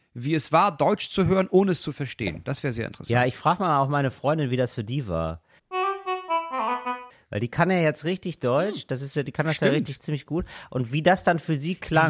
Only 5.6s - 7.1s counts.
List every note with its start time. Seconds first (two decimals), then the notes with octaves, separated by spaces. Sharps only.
5.73 F#4
5.84 G4
6.07 F#4
6.30 E4
6.52 C4
6.60 A3
6.68 B3
6.86 B3